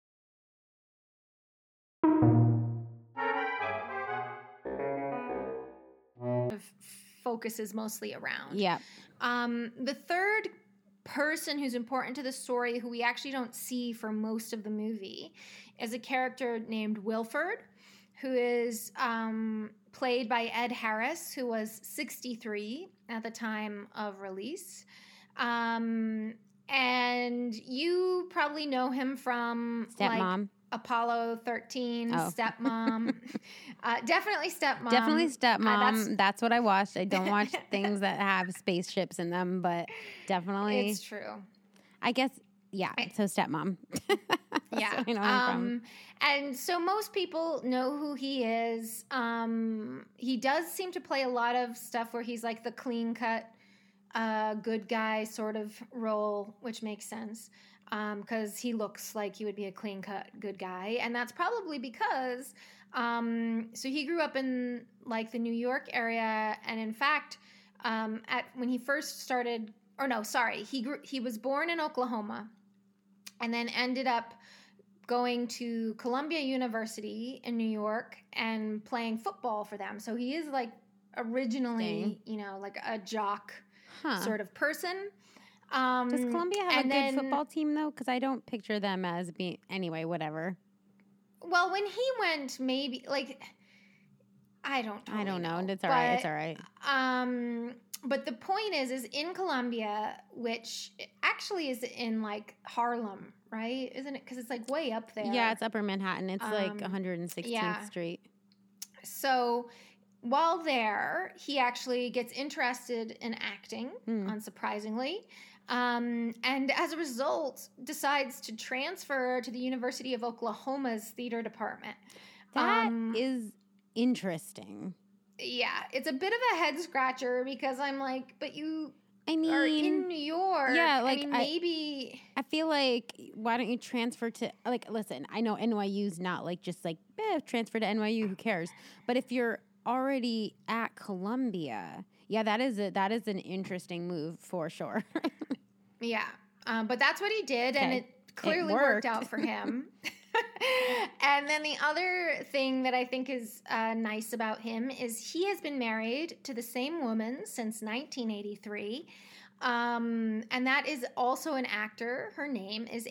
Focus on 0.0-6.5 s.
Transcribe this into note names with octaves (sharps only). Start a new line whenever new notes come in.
D#4
A#2
C4 C#4 A4 A#4 A#5
G5 B5
G2 F#3 G#4 E5 G#5 D6
A#3
G4 C5
B2 G#4 F#5
C2
C#3
C#3
B3
C2
B2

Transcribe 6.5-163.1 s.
of focuses mostly around. Yeah. Um, the third person who's important to the story, who we actually don't see for most of the movie, is a character named Wilford, who is um, played by Ed Harris, who was 63 at the time of release. Um, and you probably know him from like, Stepmom. Apollo 13, Oh. Stepmom. uh, definitely Stepmom. Definitely Uh, stepmom. that's- that's, what I watched. I don't watch things that have spaceships in them, but definitely, it's true. I guess, yeah. So stepmom. Yeah. I um, and so most people know who he is. Um, he does seem to play a lot of stuff where he's like the clean cut, uh, good guy sort of role, which makes sense because he looks like he would be a clean cut good guy, and that's probably because um, so he grew up in like the New York area, and in fact, um, at when he first started, or no, sorry, he grew, he was born in Oklahoma and then ended up going to Columbia University in New York and playing football for them. So he is like originally, you know, like a jock Huh. sort of person. Um, Does Columbia have a and good then- football team though? Because I don't picture them as being anyway. Whatever. Well, when he went, maybe like I don't. I don't totally know. It's all right. It's but, all right. Um, but the point is, is in Columbia, which actually is in like Harlem, right? Isn't it? Because it's like way up there. Yeah, it's Upper Manhattan. It's like Um, 116th yeah. Street. So while there, he actually gets interested in acting, Hmm. unsurprisingly. Um, and as a result, decides to transfer to the University of Oklahoma's theater department. That Um, is interesting. Yeah, it's a bit of a head scratcher because I'm like, but you I are in New York. yeah, I like, mean, I- maybe. I feel like why don't you transfer to like listen, I know NYU's not like just like eh, transfer to NYU, who cares? But if you're already at Columbia, yeah, that is a, that is an interesting move for sure. Yeah. Um, but that's what he did, and it clearly worked. worked. out for him. and then the other thing that I think is uh, nice about him is he has been married to the same woman since 1983. Um, and that is also an actor. Her name is